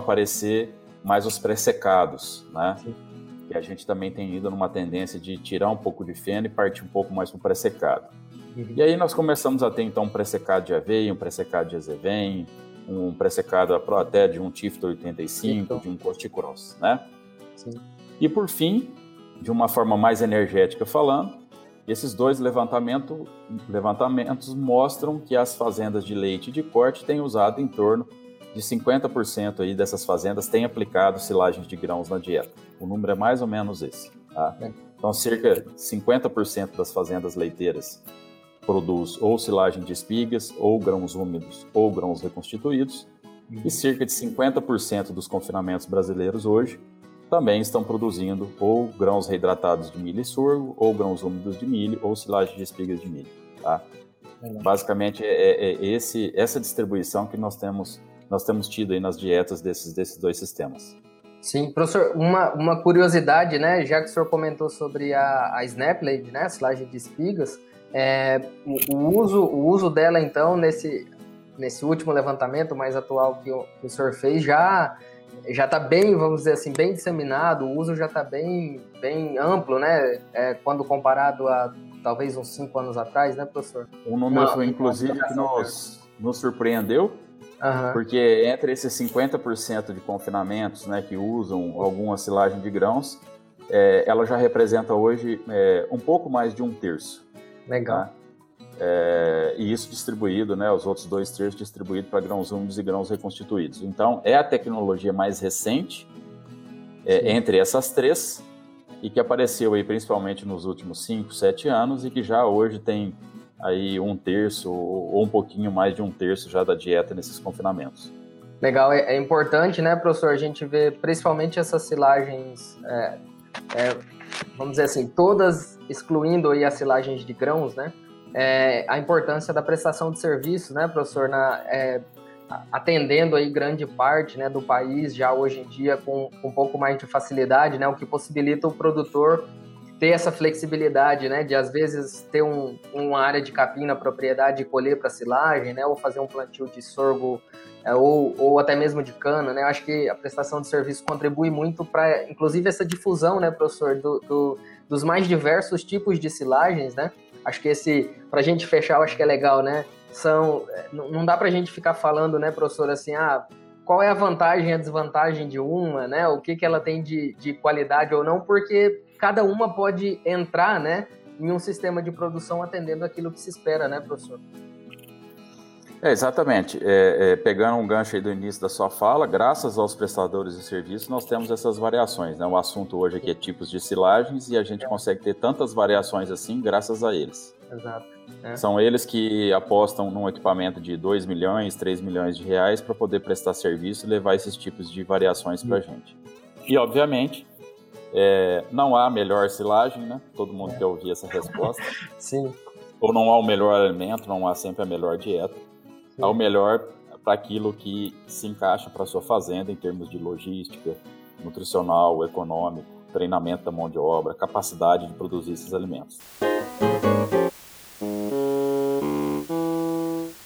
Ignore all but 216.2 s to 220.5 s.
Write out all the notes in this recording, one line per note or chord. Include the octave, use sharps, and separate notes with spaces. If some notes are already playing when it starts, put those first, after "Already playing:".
D#4 F4 G#4 C5
B3
A2 C3 F3 G#4 C5
G#2 A#3 D4 G#4 B4 C#5
F3 C#4 G4 A4
G#2
C#3
D2
E3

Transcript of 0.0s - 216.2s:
aparecer mais os pré-secados, né? Sim. E a gente também tem ido numa tendência de tirar um pouco de feno e partir um pouco mais para o pré-secado. Uhum. E aí nós começamos a ter então um pré-secado de aveia, um pré-secado de azevém, um pré-secado até de um Tifto 85, então. de um Corticross, né? Sim. E por fim, de uma forma mais energética falando, esses dois levantamento, levantamentos mostram que as fazendas de leite de corte têm usado em torno de 50% aí dessas fazendas têm aplicado silagens de grãos na dieta. O número é mais ou menos esse. Tá? É. Então, cerca de 50% das fazendas leiteiras produz ou silagem de espigas, ou grãos úmidos, ou grãos reconstituídos, uhum. e cerca de 50% dos confinamentos brasileiros hoje também estão produzindo ou grãos reidratados de milho e sorgo, ou grãos úmidos de milho, ou silagem de espigas de milho. Tá? Basicamente, é, é, é, esse, essa distribuição que nós temos, nós temos tido aí nas dietas desses, desses dois sistemas. Sim, professor, uma, uma curiosidade, né, já que o senhor comentou sobre a, a Snaplade, né, a silagem de espigas, é, o, o, uso, o uso dela, então, nesse, nesse último levantamento mais atual que o, que o senhor fez, já já está bem, vamos dizer assim, bem disseminado, o uso já está bem, bem amplo, né? É, quando comparado a talvez uns cinco anos atrás, né, professor? Um número, Não, inclusive, que nos, nos surpreendeu, uhum. porque entre esses 50% de confinamentos né, que usam alguma silagem de grãos, é, ela já representa hoje é, um pouco mais de um terço. Legal. Tá? É, e isso distribuído, né, os outros dois terços distribuídos para grãos úmidos e grãos reconstituídos. Então, é a tecnologia mais recente é, entre essas três e que apareceu aí principalmente nos últimos 5, 7 anos e que já hoje tem aí um terço ou um pouquinho mais de um terço já da dieta nesses confinamentos. Legal, é, é importante, né, professor, a gente ver principalmente essas silagens, é, é, vamos dizer assim, todas excluindo aí as silagens de grãos, né, é, a importância da prestação de serviço, né, professor, na, é, atendendo aí grande parte né, do país já hoje em dia com, com, um pouco mais de facilidade, né, o que possibilita o produtor ter essa flexibilidade, né, de às vezes ter um, uma área de capim na propriedade e colher para silagem, né, ou fazer um plantio de sorgo é, ou, ou até mesmo de cana, né, eu acho que a prestação de serviço contribui muito para, inclusive, essa difusão, né, professor, do, do, dos mais diversos tipos de silagens, né, Acho que esse, para a gente fechar, eu acho que é legal, né? São, não dá para a gente ficar falando, né, professor, assim, ah, qual é a vantagem e a desvantagem de uma, né? O que, que ela tem de, de qualidade ou não, porque cada uma pode entrar, né, em um sistema de produção atendendo aquilo que se espera, né, professor? É, exatamente. É, é, pegando um gancho aí do início da sua fala, graças aos prestadores de serviço, nós temos essas variações. Né? O assunto hoje aqui é tipos de silagens e a gente consegue ter tantas variações assim graças a eles. Exato. É. São eles que apostam num equipamento de 2 milhões, 3 milhões de reais para poder prestar serviço e levar esses tipos de variações para a gente. E, obviamente, é, não há melhor silagem, né? Todo mundo quer ouvir essa resposta. Sim. Ou não há o melhor alimento, não há sempre a melhor dieta ao melhor para aquilo que se encaixa para sua fazenda em termos de logística, nutricional, econômico, treinamento da mão de obra, capacidade de produzir esses alimentos,